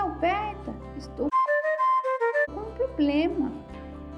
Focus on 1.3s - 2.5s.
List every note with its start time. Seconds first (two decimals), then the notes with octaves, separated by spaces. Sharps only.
1.32 C6
1.47 D5
1.62 D#5
1.78 C6
2.03 C5
2.20 A#4
2.33 D5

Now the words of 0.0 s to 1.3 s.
Alberta, estou